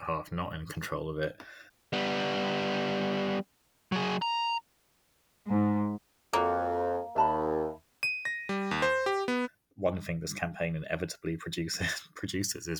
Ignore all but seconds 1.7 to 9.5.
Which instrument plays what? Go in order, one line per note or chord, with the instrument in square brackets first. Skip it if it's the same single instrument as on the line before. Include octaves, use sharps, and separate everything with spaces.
[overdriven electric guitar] G3 B3
F#3 G#4
A#5
[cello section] G#2
[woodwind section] F2 [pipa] A#3 [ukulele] F#4 C#5
[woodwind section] D#2 [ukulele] E5 A5 B5
[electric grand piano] D#7
A#6
G3
D#2
C5
G4
B3